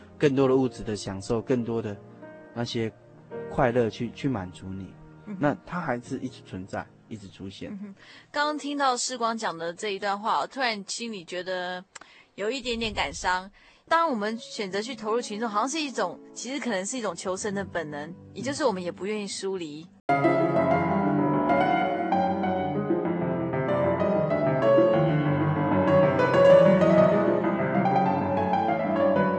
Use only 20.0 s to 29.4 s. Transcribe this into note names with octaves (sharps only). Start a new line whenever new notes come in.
C#3 F5
F3 E5
C#3
F#1 E5
E2 F5
G3
D3
E1
D2
B1 F5
E3 F#5
F5
B1
A2
F#2 G5
G3
F#2 F#5
D3
G#3
F3
F2
C3
E3
C3
F#1 D5
F2
G3 D#5
D#3
D2 E5
C3
A3 C#5
F3
D#2
D3
G1
D#3
G1
F#2
D#3 C#5
C3
F1 B4
F2 C#5
C#5
E2 D5
F#3
E2 D#5
E5
B2 D#5
G#3 D5
F3
C2
C3
F#3 F5
G5
C#3
G5
G1 A5
F#2
A3 G#5
E3 G5
A1 F5
E5
G2
C#5
F#2 D5
F#3 B4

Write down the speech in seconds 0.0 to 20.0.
更多的物质的享受，更多的那些快乐去去满足你。那它还是一直存在，一直出现。嗯、刚刚听到世光讲的这一段话，我突然心里觉得有一点点感伤。当我们选择去投入群众，好像是一种，其实可能是一种求生的本能，也就是我们也不愿意疏离。